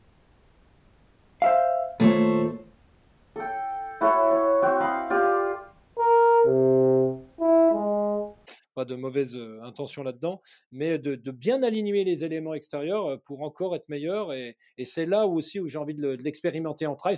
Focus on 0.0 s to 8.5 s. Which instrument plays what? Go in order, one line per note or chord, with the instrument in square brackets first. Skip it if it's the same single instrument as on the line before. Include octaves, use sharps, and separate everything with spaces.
[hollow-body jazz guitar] C5 E5 F5
[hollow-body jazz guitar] D#2 A#2 C#5 [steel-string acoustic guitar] A3 C5
[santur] A4 G5
E4 F#4 A4 C#5
C#5
C4 F#4 G5
D#5 F5 B5 C6
F4 G4 D5
[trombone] A#4
C3
E4
G#3